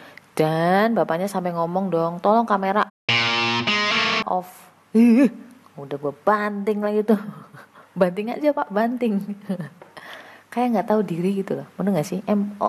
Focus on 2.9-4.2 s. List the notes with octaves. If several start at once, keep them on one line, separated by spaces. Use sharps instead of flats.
A#2
G#3
A3 A#3